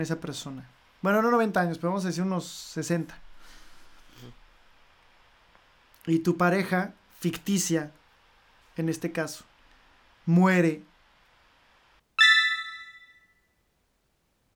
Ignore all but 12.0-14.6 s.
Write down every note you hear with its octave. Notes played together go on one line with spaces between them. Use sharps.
E6 A6 B6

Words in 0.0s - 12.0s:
esa persona. Bueno, no 90 años, pero vamos a decir unos 60. Y tu pareja ficticia, en este caso, muere.